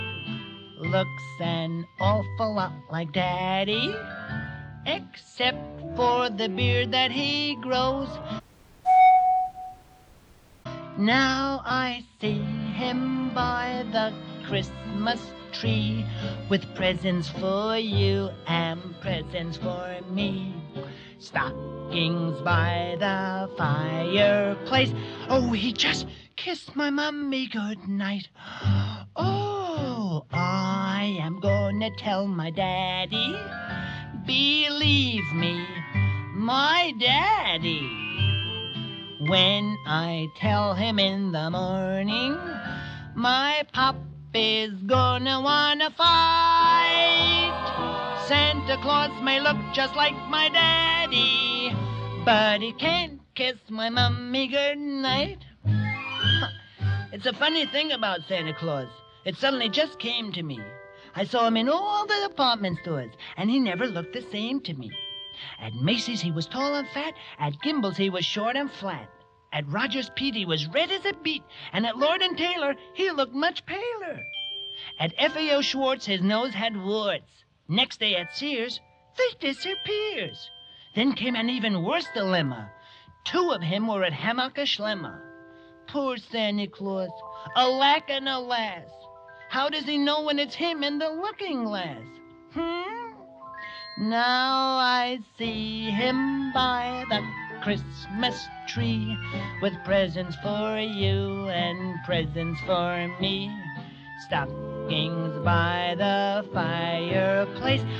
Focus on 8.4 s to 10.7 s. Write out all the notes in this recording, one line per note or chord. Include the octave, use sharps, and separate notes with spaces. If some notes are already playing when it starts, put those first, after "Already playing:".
F#5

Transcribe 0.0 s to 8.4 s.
Looks an awful lot like Daddy, except for the beard that he grows.